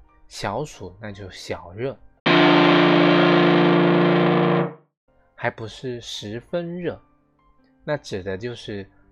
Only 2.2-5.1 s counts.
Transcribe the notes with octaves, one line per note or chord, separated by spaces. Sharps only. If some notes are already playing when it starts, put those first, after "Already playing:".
D3 F3